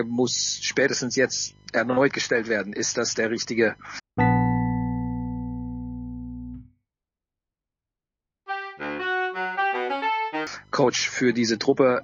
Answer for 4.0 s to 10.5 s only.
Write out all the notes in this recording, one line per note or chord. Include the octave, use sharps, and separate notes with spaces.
A#1 B3 A5 B6
G4
D2
F#4
F#3
G4
B2
C#4
A4
D#3